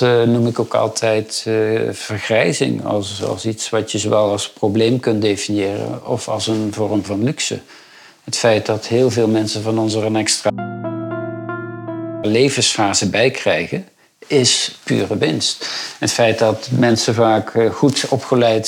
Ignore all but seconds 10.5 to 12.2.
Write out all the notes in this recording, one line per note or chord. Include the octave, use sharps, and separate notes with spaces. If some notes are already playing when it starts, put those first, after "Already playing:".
Already playing: A#2 G3 B3
F4 F5
E4 E5
F4 F5
F4 F5
E4 E5